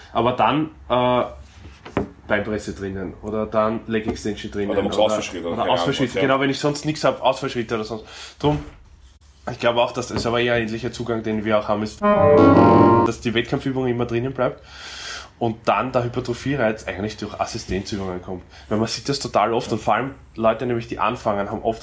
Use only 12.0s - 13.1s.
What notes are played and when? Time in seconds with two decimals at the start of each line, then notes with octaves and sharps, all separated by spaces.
12.03 G#3
12.16 A1 G2 G3
12.37 E2 C#4 E4
12.54 E1 A#2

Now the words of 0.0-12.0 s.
Aber dann äh, Beinpresse drinnen oder dann Leg Extension drinnen. Oder machst Ausfallschritte oder Oder, Ausfallschritte, ja. genau, wenn ich sonst nichts habe, Ausfallschritte oder sonst. Drum, ich glaube auch, dass das aber eher ein ähnlicher Zugang, den wir auch haben, ist,